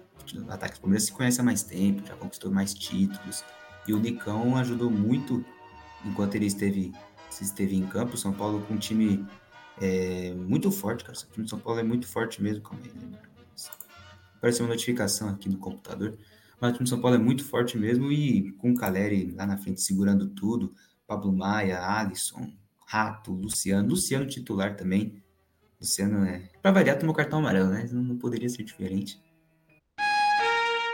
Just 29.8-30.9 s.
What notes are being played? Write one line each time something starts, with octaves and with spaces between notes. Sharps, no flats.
G#5
A#4